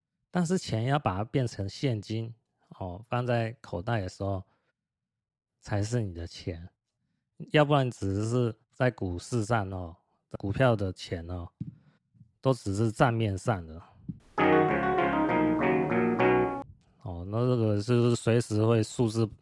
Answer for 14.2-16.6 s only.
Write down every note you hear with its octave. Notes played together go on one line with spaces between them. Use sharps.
F#2 D#3 F#3 G#4
F#4
C#2 C#3 F3
F#4
C#2 C#3 F3 F4
D#4
B1 A#2 F3 D#4
D#2 C#3 F#3
A#1 A#2 F#3
B1 B2 F#3 C#4